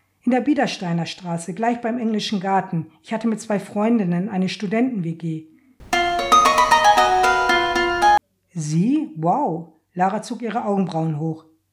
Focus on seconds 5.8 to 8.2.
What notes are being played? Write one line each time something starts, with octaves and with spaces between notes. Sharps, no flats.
F4
C#5
D#6
D#5 C#6
B5
D#5 A#5
G#5
F#4 D#5
B4 F5
F4
F4
D#5 G#5